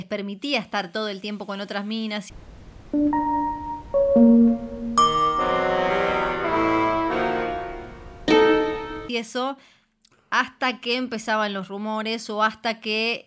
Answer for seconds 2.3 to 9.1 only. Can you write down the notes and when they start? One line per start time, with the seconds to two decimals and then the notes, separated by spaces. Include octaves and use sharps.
2.94 D4
3.13 A#5
3.94 C#5
4.16 A#3
4.98 D#3 D6
5.38 E2 B2 F#3 C4
5.89 G3
6.44 A2 E4
7.10 D#3 F3 A#3 F#4
8.28 D#4 A4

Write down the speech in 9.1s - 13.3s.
y eso, hasta que empezaban los rumores o hasta que